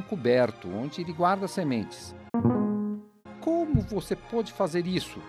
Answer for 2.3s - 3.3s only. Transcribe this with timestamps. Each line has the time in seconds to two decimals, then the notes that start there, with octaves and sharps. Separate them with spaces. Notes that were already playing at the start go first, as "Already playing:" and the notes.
2.34 A#3
2.39 G2
2.45 A#2
2.50 B3
2.55 G#3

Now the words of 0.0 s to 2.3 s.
coberto, onde ele guarda sementes.